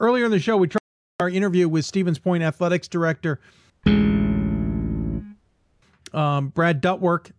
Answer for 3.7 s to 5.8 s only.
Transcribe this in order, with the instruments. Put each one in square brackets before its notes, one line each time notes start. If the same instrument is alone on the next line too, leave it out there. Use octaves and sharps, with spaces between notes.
[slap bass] A1 D2 A2 [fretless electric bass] G#3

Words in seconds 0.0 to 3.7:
Earlier in the show, we tried our interview with Stevens Point Athletics Director